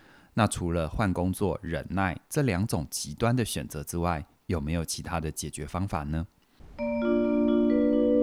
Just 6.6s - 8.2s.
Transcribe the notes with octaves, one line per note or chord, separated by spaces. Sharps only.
A#3 D5
D4 F4
A#3
D4 F4
A#3 B4
D4 F4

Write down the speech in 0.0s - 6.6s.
那除了换工作、忍耐这两种极端的选择之外，有没有其他的解决方法呢？